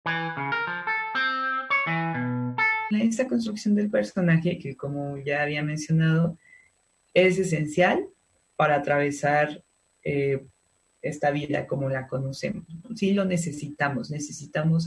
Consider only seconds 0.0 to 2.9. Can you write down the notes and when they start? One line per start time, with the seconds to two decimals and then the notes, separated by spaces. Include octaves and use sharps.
0.06 E3
0.37 C#3
0.52 A#4
0.67 F3
0.87 A4
1.15 C4
1.70 C#5
1.87 E3
2.14 B2
2.58 A4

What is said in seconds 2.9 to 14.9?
la, esa construcción del personaje que, como ya había mencionado, es esencial para atravesar eh, esta vida como la conocemos. Sí lo necesitamos, necesitamos